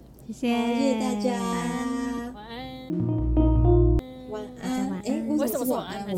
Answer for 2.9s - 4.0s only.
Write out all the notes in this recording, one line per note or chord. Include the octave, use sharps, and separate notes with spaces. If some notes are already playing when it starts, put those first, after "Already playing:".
Already playing: F3 D#4
A#2
D#4
A#1
A#2 D#4
A#2
F4
A#1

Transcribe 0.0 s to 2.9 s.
谢谢，谢谢大家，晚安。